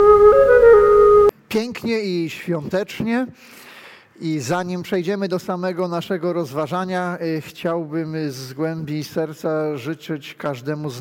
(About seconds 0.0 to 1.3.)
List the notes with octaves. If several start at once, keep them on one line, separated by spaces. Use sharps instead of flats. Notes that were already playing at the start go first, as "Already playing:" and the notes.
Already playing: G#4
C#5
B4
A#4
G#4